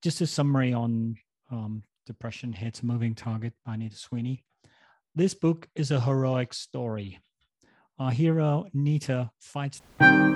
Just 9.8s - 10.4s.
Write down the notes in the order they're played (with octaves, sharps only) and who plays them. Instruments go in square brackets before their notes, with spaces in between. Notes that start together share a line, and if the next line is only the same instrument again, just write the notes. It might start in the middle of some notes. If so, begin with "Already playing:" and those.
[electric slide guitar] D#3 G3 C4 [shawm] G5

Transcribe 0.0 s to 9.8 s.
just a summary on um, depression hates a moving target by Anita Sweeney. This book is a heroic story. Our hero Nita fights